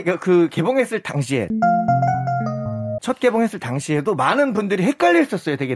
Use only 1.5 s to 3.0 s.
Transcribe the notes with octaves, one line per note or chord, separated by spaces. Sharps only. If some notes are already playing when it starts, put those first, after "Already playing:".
Already playing: A3
F3 F5
C3 F5
F5
F#5
C3
F5
A3
D#5
A2